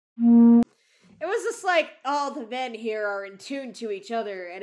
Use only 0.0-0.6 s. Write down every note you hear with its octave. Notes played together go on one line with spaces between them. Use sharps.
A#3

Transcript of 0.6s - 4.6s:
It was just like all the men here are in tune to each other, and